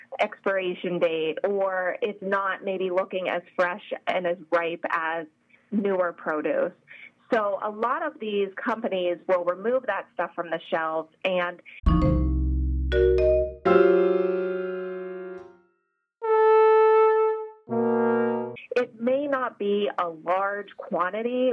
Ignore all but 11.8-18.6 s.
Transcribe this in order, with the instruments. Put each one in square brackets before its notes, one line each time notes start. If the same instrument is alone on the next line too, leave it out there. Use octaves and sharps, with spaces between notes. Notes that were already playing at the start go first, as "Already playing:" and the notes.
[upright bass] E3 [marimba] F3 D#4 C#6
[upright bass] C2 E4 [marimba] C5
[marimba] F#4 A#4 D5
D#5
[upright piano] F#3 F4 G4 C5 E6
[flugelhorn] A4
[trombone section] B2 A#3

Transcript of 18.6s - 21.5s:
it may not be a large quantity.